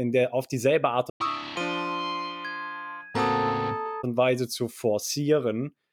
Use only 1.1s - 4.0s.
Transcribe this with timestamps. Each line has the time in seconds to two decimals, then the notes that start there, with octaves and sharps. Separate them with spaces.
1.21 D4 E4 C#6 D#6 E6
1.57 F3 D4 C6 D#7
2.45 G#6
3.15 A2 C#3 A#3 C4 F#4 A4 A#5 D#6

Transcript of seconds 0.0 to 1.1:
in der, auf dieselbe Art